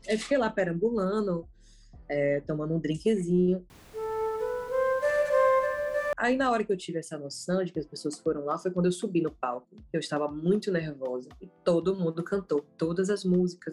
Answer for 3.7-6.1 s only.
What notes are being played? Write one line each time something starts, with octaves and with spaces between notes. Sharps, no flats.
A4
B4
C5
D5
D5
C5
D5
D5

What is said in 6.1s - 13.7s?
Aí, na hora que eu tive essa noção de que as pessoas foram lá, foi quando eu subi no palco. Eu estava muito nervosa e todo mundo cantou todas as músicas.